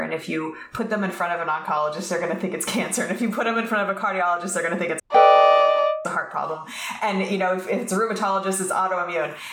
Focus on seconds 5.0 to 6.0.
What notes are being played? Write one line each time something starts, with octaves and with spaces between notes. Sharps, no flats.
A4 B4 D5 D#5 G5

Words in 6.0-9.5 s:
a heart problem. And, you know, if, if it's a rheumatologist, it's autoimmune.